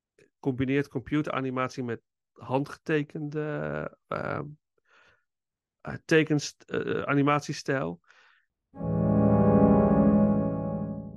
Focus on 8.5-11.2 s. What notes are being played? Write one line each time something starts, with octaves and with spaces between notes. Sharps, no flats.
A1 D2 E3 G3 G#3 C#4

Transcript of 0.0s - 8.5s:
combineert computeranimatie met handgetekende eh, tekens, eh, animatiestijl.